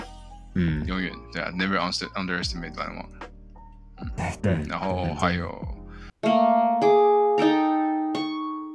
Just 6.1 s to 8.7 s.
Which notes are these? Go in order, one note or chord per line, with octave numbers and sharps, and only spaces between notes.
A3 A#3
G#4 D6
D#4 A4 G5 A#5
C#6